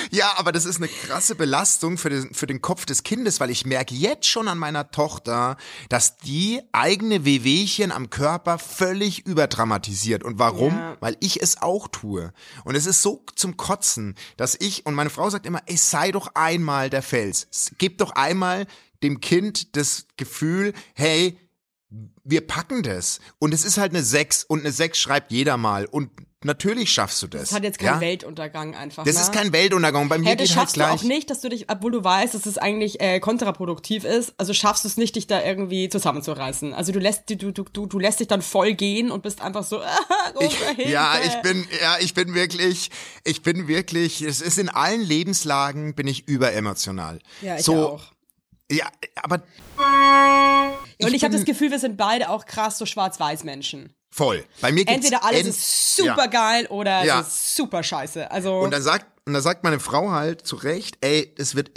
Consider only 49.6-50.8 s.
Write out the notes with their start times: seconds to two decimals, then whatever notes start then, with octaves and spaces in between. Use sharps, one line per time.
49.80 C#4 C#6